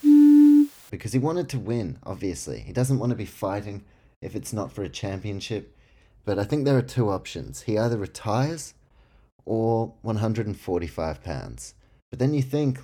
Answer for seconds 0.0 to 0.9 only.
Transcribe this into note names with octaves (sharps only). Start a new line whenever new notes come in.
D4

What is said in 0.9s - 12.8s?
because he wanted to win, obviously. He doesn't want to be fighting if it's not for a championship. But I think there are two options. He either retires or 145 pounds. But then you think,